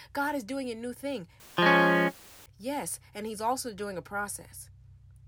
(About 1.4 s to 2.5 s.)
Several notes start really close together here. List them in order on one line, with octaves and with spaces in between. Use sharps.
F3 G#3 C#4